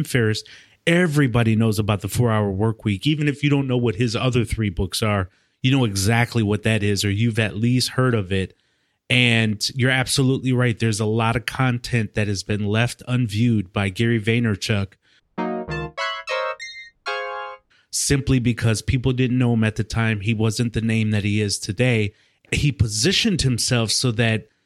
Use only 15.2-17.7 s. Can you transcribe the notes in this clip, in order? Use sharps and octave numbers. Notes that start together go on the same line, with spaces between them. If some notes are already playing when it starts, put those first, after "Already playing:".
F#3 A#3 D#4
C#2 D#3 F4 A5
C#5 E5 B5 C6 F#6 G#6
A#4 C5 C#5 D#5 C#6 E6
A#6 C7
G#4 C5 F5 G#5 C#6 F6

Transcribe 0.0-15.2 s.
Ferriss, everybody knows about the four hour work week, even if you don't know what his other three books are, you know exactly what that is, or you've at least heard of it. And you're absolutely right. There's a lot of content that has been left unviewed by Gary Vaynerchuk